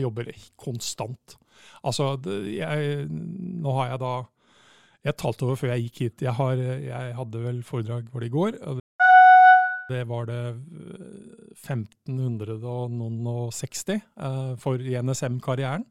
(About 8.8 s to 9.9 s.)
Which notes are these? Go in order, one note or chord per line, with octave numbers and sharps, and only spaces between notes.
F#5